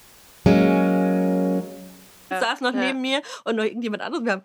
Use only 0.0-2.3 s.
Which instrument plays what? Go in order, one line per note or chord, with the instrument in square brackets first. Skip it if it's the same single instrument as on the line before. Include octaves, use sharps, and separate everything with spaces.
[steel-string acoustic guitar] F#3 G#3 A#3 C#4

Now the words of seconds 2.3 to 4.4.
Ja, saß noch ja. neben mir und noch irgendjemand anderes. Wir haben